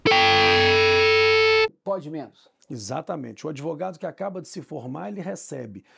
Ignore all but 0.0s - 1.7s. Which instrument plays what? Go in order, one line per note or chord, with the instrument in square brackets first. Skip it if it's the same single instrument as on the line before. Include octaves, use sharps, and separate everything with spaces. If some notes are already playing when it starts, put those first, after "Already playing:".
[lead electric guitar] A4 G5